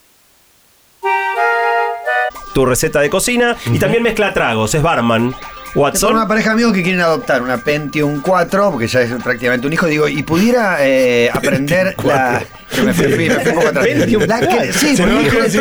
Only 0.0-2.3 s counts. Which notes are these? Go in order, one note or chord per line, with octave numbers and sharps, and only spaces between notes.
G4 A#5
G#4 A#4 F5 G#5
B4 D5 D#5 F#5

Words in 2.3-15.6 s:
tu receta de cocina. Y también mezcla tragos, es barman. Son Watson. una pareja de amigos que quieren adoptar una Pentium 4, porque ya es prácticamente un hijo, digo, y pudiera eh, aprender la. que me fui, me fui un poco atrás. La que- sí, Se porque lo han hijo de crecido.